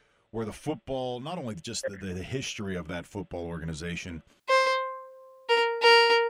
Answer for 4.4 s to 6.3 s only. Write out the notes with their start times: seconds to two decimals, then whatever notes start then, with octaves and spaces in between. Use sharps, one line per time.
4.49 C5
5.49 A#4
5.82 A#4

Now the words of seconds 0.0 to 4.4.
where the football, not only just the, the history of that football organization,